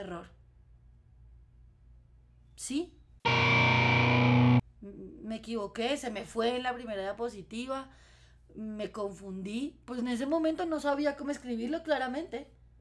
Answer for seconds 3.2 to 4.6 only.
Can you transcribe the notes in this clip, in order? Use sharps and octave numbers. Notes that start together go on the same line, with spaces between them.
B2 A#4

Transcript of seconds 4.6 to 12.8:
me equivoqué, se me fue en la primera diapositiva, me confundí. Pues en ese momento no sabía cómo escribirlo claramente.